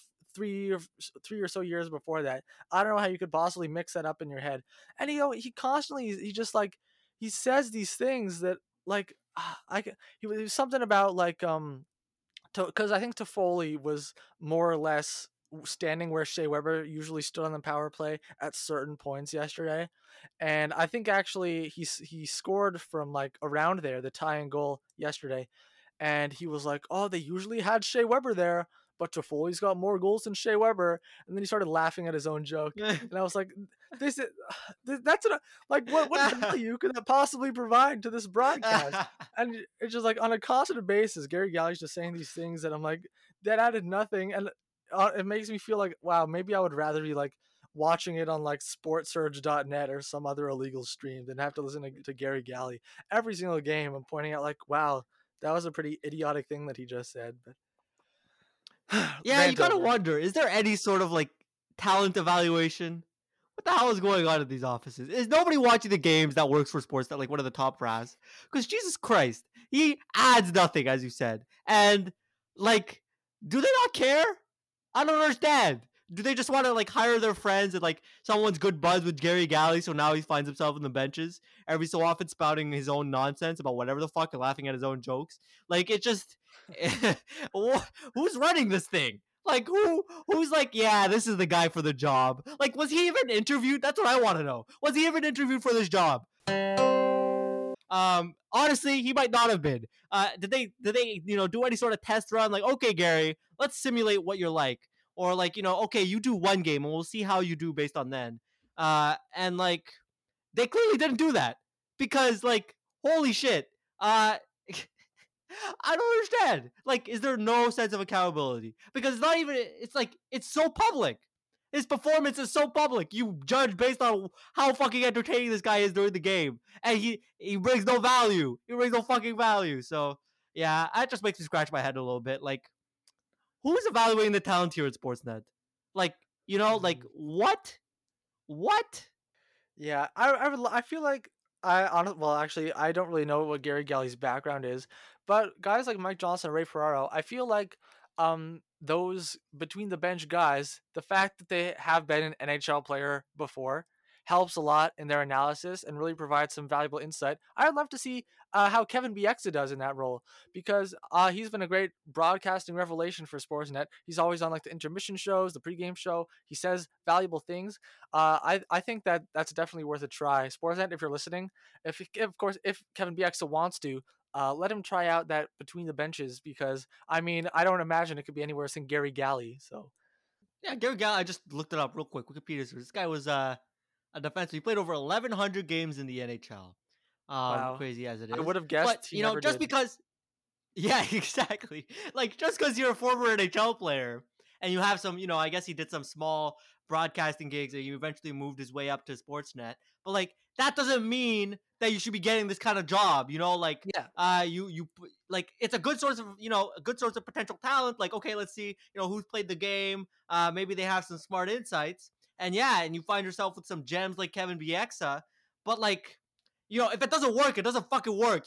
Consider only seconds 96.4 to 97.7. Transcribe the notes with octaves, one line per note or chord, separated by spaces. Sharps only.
G3
C4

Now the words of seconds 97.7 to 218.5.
Um, honestly, he might not have been. Uh, did they did they you know do any sort of test run? Like, okay, Gary, let's simulate what you're like or like you know okay you do one game and we'll see how you do based on then uh and like they clearly didn't do that because like holy shit uh I don't understand. Like, is there no sense of accountability? Because it's not even. It's like it's so public. His performance is so public. You judge based on how fucking entertaining this guy is during the game, and he he brings no value. He brings no fucking value. So yeah, that just makes me scratch my head a little bit. Like, who's evaluating the talent here at Sportsnet? Like, you know, like mm. what, what? Yeah, I I, I feel like I honestly, well, actually, I don't really know what Gary Galley's background is, but guys like Mike Johnson, Ray Ferraro, I feel like um those between the bench guys, the fact that they have been an NHL player before helps a lot in their analysis and really provides some valuable insight. I'd love to see uh, how Kevin Bieksa does in that role because uh, he's been a great broadcasting revelation for Sportsnet. He's always on like the intermission shows, the pregame show. He says valuable things. Uh, I I think that that's definitely worth a try. Sportsnet, if you're listening, if of course if Kevin Bieksa wants to, uh, let him try out that between the benches because I mean I don't imagine it could be any worse than Gary Galley. So yeah, Gary Galley. I just looked it up real quick. Wikipedia. This guy was uh, a defenseman. He played over 1,100 games in the NHL. Um, wow. Crazy as it is, I would have guessed. But you know, just did. because. Yeah, exactly. Like just because you're a former NHL player and you have some, you know, I guess he did some small broadcasting gigs and he eventually moved his way up to Sportsnet. But like that doesn't mean that you should be getting this kind of job. You know, like yeah, uh, you you like it's a good source of you know a good source of potential talent. Like okay, let's see, you know who's played the game. Uh, maybe they have some smart insights, and yeah, and you find yourself with some gems like Kevin Bieksa. But like, you know, if it doesn't work, it doesn't fucking work.